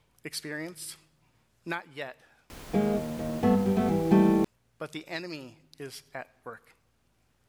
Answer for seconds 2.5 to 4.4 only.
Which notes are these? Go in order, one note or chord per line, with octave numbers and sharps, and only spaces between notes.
D#2 G#3 A#3
D#2
D#2
G2 A3 B3
G3
A3 B3
E3
D#2 G3 A3